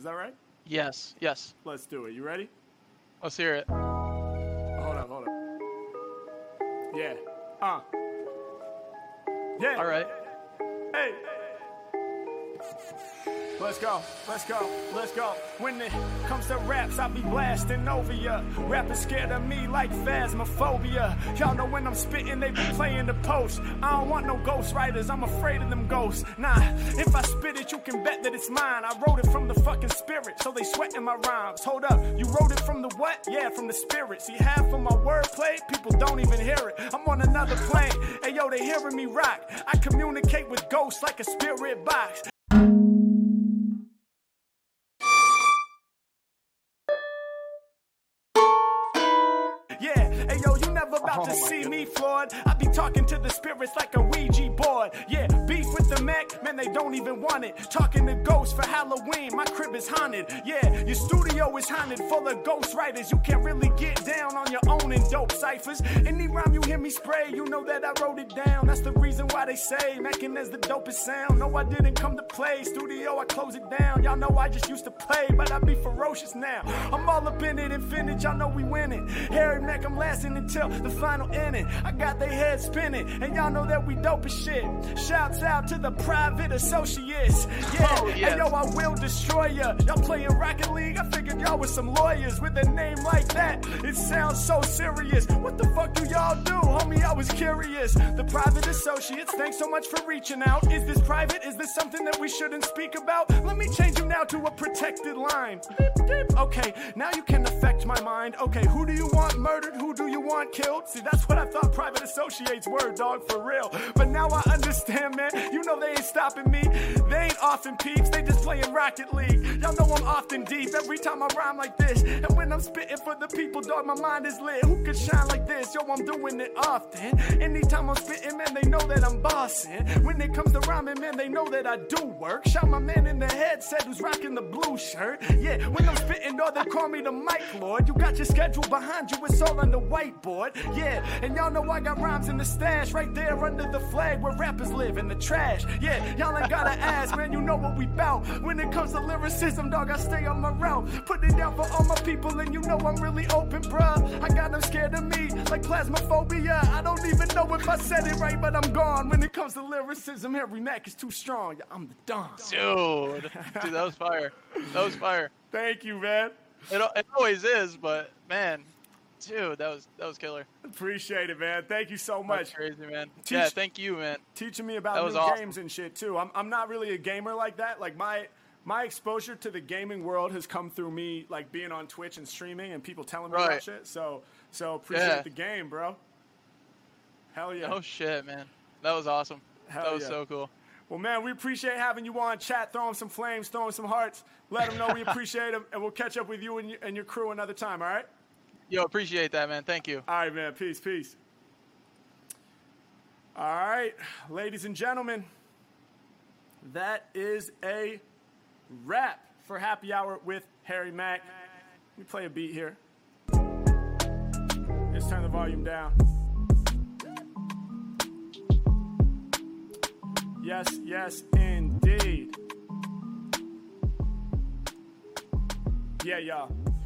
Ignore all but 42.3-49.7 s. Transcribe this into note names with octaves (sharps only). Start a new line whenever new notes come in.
G#3 A#3
D6
D5
A4 A#4 C#6
D#4 E4 B4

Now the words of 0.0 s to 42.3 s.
Is that right? yes, yes. Let's do it. You ready? Let's hear it. Hold up. Hold up. Yeah. Uh. Yeah. All right. Hey. Let's go, let's go, let's go. When it comes to raps, I be blasting over ya. Rappers scared of me like phasmophobia. Y'all know when I'm spitting, they be playing the post. I don't want no ghost writers, I'm afraid of them ghosts. Nah, if I spit it, you can bet that it's mine. I wrote it from the fucking spirit, so they sweating my rhymes. Hold up, you wrote it from the what? Yeah, from the spirit. See, half of my wordplay, people don't even hear it. I'm on another plane. Hey yo, they hearing me rock. I communicate with ghosts like a spirit box.